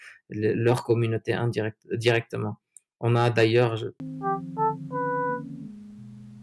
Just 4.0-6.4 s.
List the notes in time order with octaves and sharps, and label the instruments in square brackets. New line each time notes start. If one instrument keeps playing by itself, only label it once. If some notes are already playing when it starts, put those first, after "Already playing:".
Already playing: [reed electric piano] D#3 C4
[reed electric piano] F3 [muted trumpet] G4
[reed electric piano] D3 [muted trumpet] A4
[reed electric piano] C#4 [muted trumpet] B4
[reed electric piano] A#3
G#3
B2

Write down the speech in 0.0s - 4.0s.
leur communauté indirect, directement. On a d'ailleurs